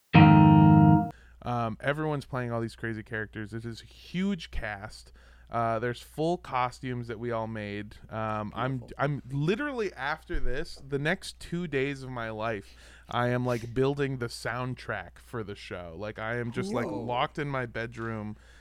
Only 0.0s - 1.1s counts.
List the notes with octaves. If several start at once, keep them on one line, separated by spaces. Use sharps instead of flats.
F2 G#2 D#3 A#3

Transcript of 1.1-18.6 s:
Um, everyone's playing all these crazy characters. It is a huge cast. Uh, there's full costumes that we all made. Um, I'm I'm literally after this, the next two days of my life, I am like building the soundtrack for the show. Like I am just like locked in my bedroom,